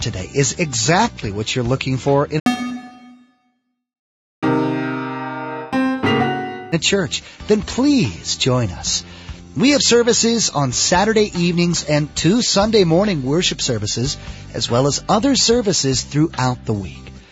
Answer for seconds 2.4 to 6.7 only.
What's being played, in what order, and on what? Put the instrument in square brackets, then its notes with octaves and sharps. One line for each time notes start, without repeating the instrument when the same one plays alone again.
[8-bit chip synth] B3
[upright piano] C3 D#3
C4
A2 C#3 A#3 B6 F7
F#4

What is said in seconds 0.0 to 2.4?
today is exactly what you're looking for in